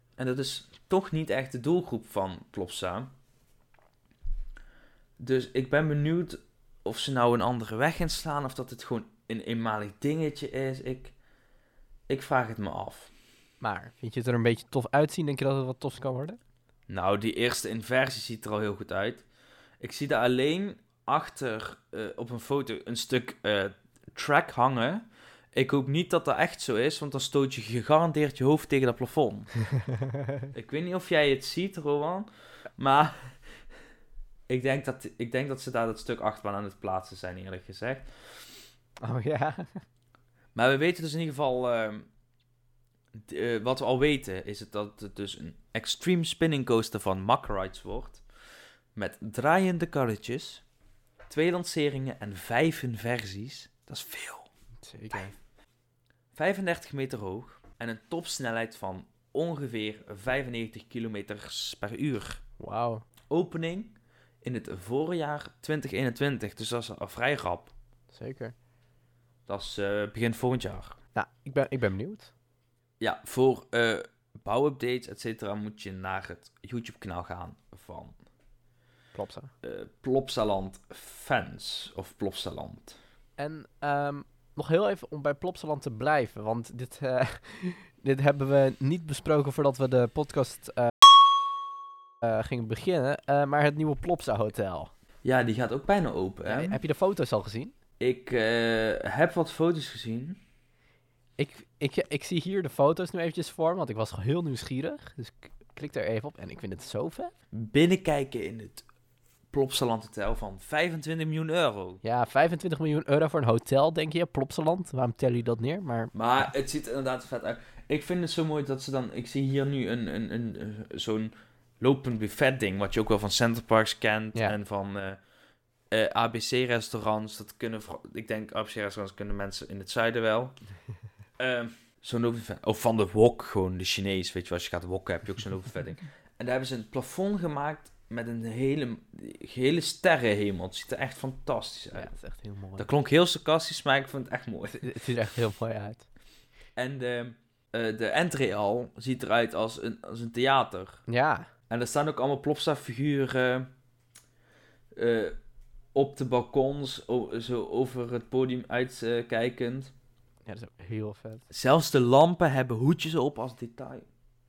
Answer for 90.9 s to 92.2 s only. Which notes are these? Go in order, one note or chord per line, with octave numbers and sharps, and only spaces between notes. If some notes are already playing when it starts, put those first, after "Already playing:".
C#6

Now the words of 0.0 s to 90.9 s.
En dat is toch niet echt de doelgroep van Plopsa. Dus ik ben benieuwd of ze nou een andere weg gaan slaan. Of dat het gewoon een eenmalig dingetje is. Ik, ik vraag het me af. Maar, vind je het er een beetje tof uitzien? Denk je dat het wat tofs kan worden? Nou, die eerste inversie ziet er al heel goed uit. Ik zie daar alleen achter eh, op een foto een stuk eh, track hangen. Ik hoop niet dat dat echt zo is, want dan stoot je gegarandeerd je hoofd tegen dat plafond. ik weet niet of jij het ziet, Rowan, maar ik denk dat, ik denk dat ze daar dat stuk achtbaan aan het plaatsen zijn, eerlijk gezegd. oh ja? Maar we weten dus in ieder geval, ehm, eh, wat we al weten, is het dat het dus een extreme spinning coaster van Mack Rides wordt. Met draaiende karretjes, twee lanceringen en vijf inversies. Dat is veel. Zeker. 35 meter hoog en een topsnelheid van ongeveer 95 km per uur. Wauw. Opening in het voorjaar 2021, dus dat is al vrij rap. Zeker. Dat is eh, begin volgend jaar. Nou, ik ben, ik ben benieuwd. Ja, voor eh, bouwupdates, et cetera, moet je naar het YouTube-kanaal gaan van Plopsa. eh Plopsaland Fans of Plopsaland. En ehm, nog heel even om bij Plopsaland te blijven. Want dit, dit hebben we niet besproken voordat we de podcast